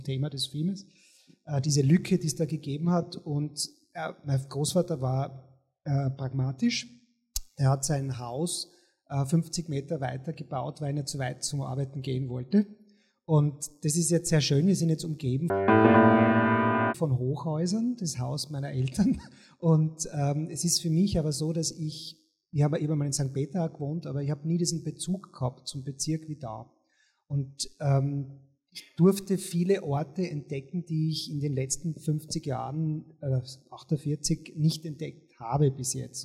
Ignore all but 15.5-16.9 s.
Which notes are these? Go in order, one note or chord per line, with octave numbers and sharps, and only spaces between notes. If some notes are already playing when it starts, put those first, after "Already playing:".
Already playing: G2
A2
A#2
A2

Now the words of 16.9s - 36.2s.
von Hochhäusern, das Haus meiner Eltern. Und ähm, es ist für mich aber so, dass ich, ich habe eben mal in St. Peter gewohnt, aber ich habe nie diesen Bezug gehabt zum Bezirk wie da. Und ähm, ich durfte viele Orte entdecken, die ich in den letzten 50 Jahren, äh, 48, nicht entdeckt habe bis jetzt.